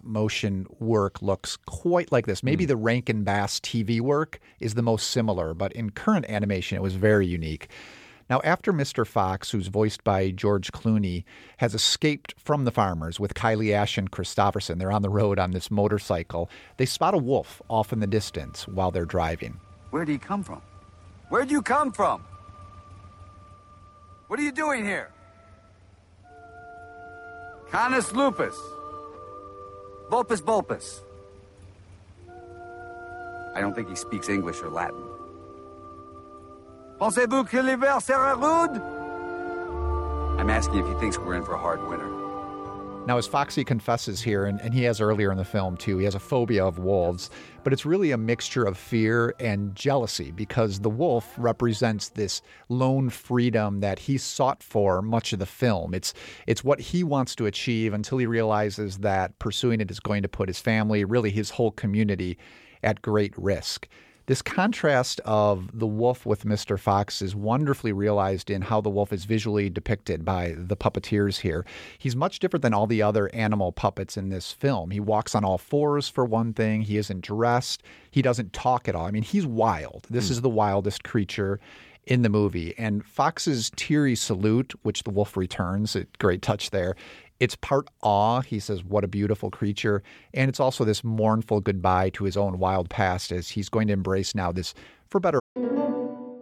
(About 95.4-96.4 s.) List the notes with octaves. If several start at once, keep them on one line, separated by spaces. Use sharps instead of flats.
B3
A#3
C#4
D4
B3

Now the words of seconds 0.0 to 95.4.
motion work looks quite like this. Maybe hmm. the Rankin Bass TV work is the most similar, but in current animation, it was very unique. Now, after Mr. Fox, who's voiced by George Clooney, has escaped from the farmers with Kylie Ash and Kristofferson, they're on the road on this motorcycle. They spot a wolf off in the distance while they're driving. Where do you come from? Where'd you come from? What are you doing here? Canis lupus. Vulpes vulpes. I don't think he speaks English or Latin. Pensez-vous que l'hiver sera rude? I'm asking if he thinks we're in for a hard winter. Now, as Foxy confesses here, and, and he has earlier in the film too, he has a phobia of wolves, but it's really a mixture of fear and jealousy because the wolf represents this lone freedom that he sought for much of the film. It's it's what he wants to achieve until he realizes that pursuing it is going to put his family, really his whole community, at great risk. This contrast of the wolf with Mr. Fox is wonderfully realized in how the wolf is visually depicted by the puppeteers here. He's much different than all the other animal puppets in this film. He walks on all fours, for one thing. He isn't dressed. He doesn't talk at all. I mean, he's wild. This hmm. is the wildest creature in the movie. And Fox's teary salute, which the wolf returns, a great touch there. It's part awe. He says, What a beautiful creature. And it's also this mournful goodbye to his own wild past as he's going to embrace now this, for better